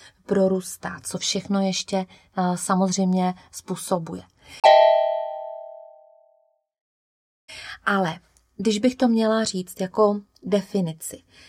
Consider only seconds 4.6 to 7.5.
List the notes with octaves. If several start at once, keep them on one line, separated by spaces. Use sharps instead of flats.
D#5 E5 G5 A5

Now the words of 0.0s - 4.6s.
prorůstá, co všechno ještě eh, samozřejmě způsobuje.